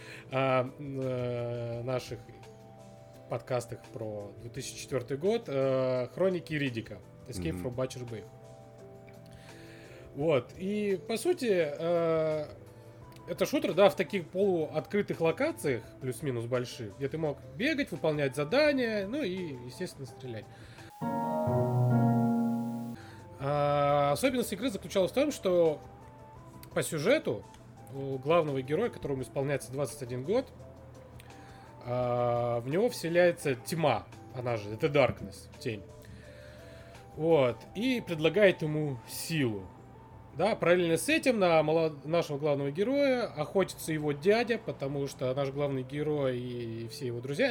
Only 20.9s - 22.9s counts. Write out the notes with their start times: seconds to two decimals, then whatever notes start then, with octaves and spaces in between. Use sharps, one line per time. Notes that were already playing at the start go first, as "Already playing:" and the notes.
Already playing: G#5
21.01 A#3 C#4 A#5
21.23 D#5
21.46 B2
21.90 A#3 C#4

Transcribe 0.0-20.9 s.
наших подкастах про 2004 год Хроники Ридика. Escape mm-hmm. from Butcher Bay. Вот. И, по сути, э, это шутер, да, в таких полуоткрытых локациях, плюс-минус больших, где ты мог бегать, выполнять задания, ну и, естественно, стрелять.